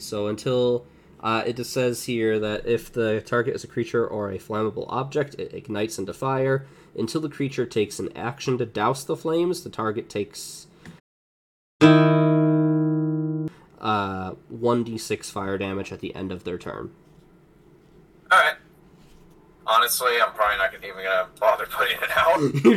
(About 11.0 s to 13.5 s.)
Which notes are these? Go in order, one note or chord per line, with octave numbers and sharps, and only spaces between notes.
D#3 E4